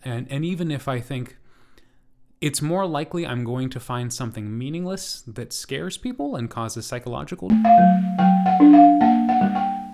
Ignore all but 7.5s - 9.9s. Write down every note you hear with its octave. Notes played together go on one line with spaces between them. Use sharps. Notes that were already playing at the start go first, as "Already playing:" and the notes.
Already playing: A3
F5
F#3
F#3 G5
F#5
D4
F5
A#3 F#5
F#5
G3
G5